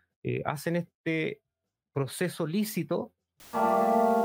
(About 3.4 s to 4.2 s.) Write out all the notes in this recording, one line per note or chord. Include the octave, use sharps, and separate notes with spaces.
G3 A3 A#3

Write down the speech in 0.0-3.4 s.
eh, hacen este proceso lícito